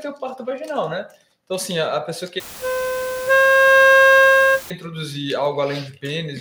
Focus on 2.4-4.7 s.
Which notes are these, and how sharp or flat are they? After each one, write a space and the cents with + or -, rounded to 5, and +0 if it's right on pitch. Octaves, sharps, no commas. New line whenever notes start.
C5 -35
C5 +45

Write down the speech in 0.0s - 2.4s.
ter o parto vaginal, né? Então, assim, a, a pessoa que